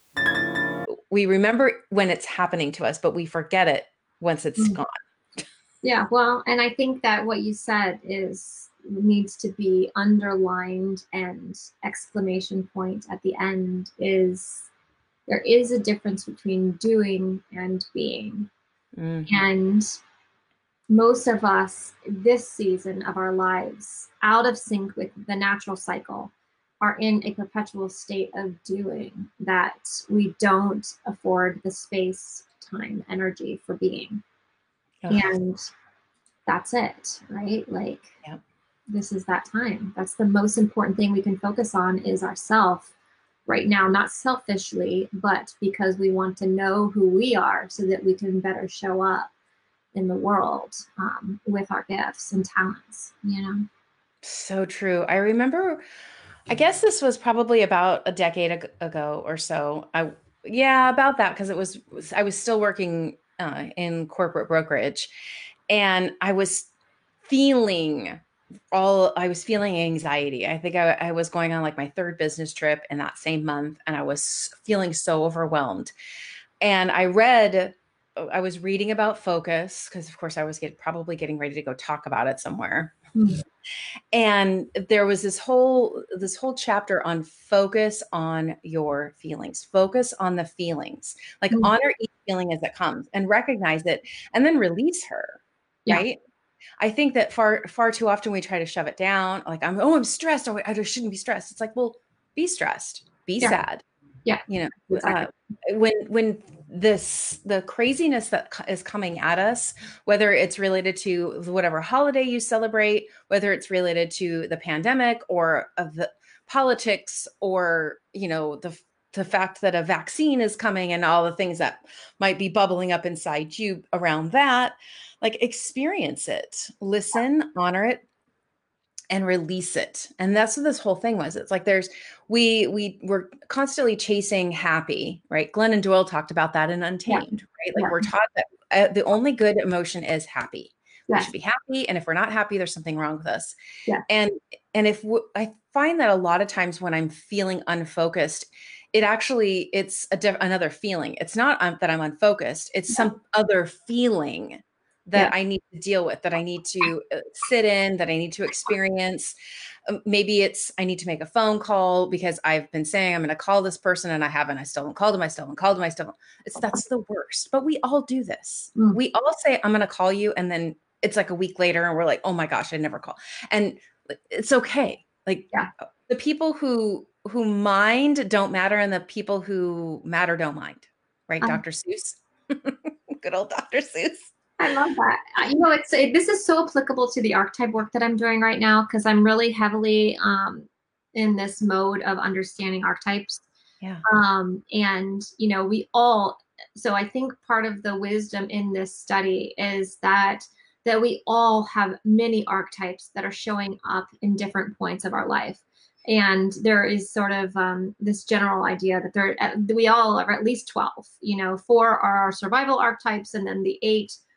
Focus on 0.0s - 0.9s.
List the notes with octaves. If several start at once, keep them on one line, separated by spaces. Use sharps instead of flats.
C#3 F3 A#3 C#4 E4 A6
G#6
A6
A6